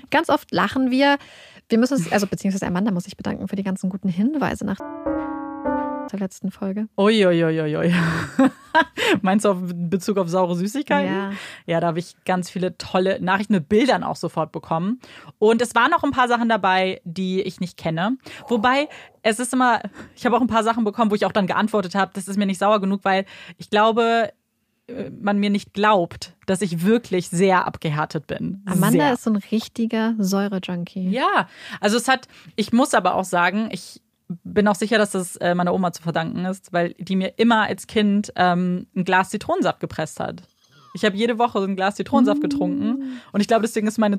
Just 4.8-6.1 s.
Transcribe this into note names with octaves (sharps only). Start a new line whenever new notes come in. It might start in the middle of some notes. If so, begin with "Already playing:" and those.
Already playing: D4 E4
C#4 D#4
C4 D4